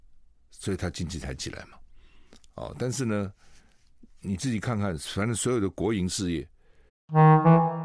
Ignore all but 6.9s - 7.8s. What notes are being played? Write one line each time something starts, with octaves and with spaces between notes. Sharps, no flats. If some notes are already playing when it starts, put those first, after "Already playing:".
D#3
E3